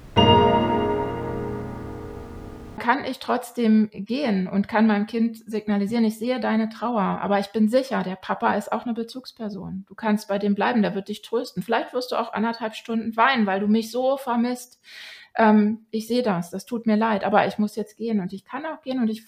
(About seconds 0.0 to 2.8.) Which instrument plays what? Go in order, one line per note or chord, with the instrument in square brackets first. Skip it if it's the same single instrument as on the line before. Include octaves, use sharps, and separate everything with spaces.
[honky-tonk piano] B1 F2 G#3 A#3 A#5 F7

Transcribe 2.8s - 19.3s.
kann ich trotzdem gehen und kann meinem Kind signalisieren, ich sehe deine Trauer, aber ich bin sicher, der Papa ist auch eine Bezugsperson. Du kannst bei dem bleiben, der wird dich trösten. Vielleicht wirst du auch anderthalb Stunden weinen, weil du mich so vermisst ähm, ich sehe das, das tut mir leid, aber ich muss jetzt gehen und ich kann auch gehen und ich